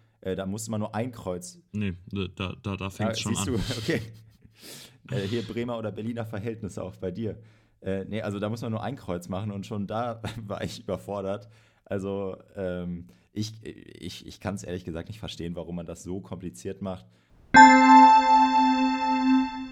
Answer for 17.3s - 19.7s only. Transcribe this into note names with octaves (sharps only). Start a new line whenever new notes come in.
C4 A5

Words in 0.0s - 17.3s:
Äh, da musste man nur ein Kreuz. Nee, da, da, da fängt es ja, schon siehst an. Du, okay. äh, hier Bremer oder Berliner Verhältnisse auch bei dir. Äh, nee, also da muss man nur ein Kreuz machen und schon da war ich überfordert. Also ähm, ich, ich, ich kann es ehrlich gesagt nicht verstehen, warum man das so kompliziert macht.